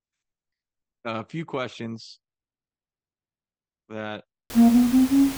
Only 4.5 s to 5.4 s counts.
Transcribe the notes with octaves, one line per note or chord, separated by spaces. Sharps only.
A#3
B3
C4
C#4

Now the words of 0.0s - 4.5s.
a few questions that,